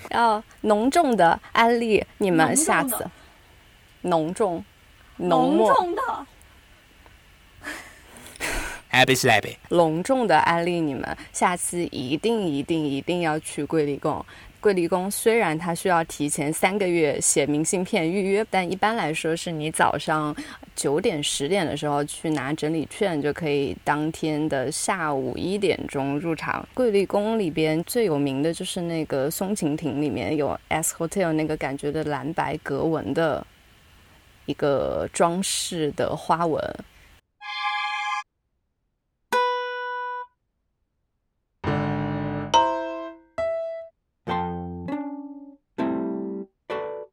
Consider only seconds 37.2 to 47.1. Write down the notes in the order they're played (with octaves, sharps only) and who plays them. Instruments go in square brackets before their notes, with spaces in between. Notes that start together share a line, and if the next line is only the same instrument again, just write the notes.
[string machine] G#5 C6 D6
[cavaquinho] B4
[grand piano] G#1 D3
[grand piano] E4 C5 [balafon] A#5
[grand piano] E5
[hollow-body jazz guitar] F2 F3 A4 G5 A5 C6
C#4 D4
G3 A3 C4 E4
F#4 A4 B4 D5